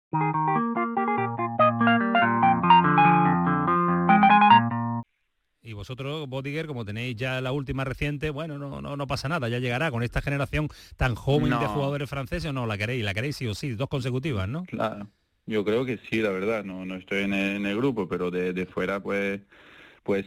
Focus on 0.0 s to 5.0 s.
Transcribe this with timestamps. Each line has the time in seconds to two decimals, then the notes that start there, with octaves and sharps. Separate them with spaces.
0.13 D#3
0.21 G#4
0.34 D#3
0.48 G4
0.56 A#3
0.76 A#3 F4
0.97 A#3 G4
1.08 G#4
1.17 A#2 G4
1.38 A#2 F4
1.59 A#2 D#5
1.81 A#3
1.87 F5
2.01 G3
2.15 F5
2.22 A#2
2.42 F2 G5
2.63 F3
2.70 A#5
2.84 D3
2.98 G#5
3.05 F3
3.25 F2
3.47 D3
3.68 F3
3.88 F2
4.09 G#3 G5
4.23 G5
4.30 G#3 G#5
4.41 G#5
4.50 A#2 A#5
4.71 A#2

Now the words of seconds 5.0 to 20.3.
Y vosotros, Bodiger, como tenéis ya la última reciente, bueno, no, no, no pasa nada, ya llegará con esta generación tan joven de jugadores franceses, o no, la queréis, la queréis sí o sí, dos consecutivas, ¿no? Claro, yo creo que sí, la verdad, no, no estoy en el, grupo, pero de, de, fuera pues puedes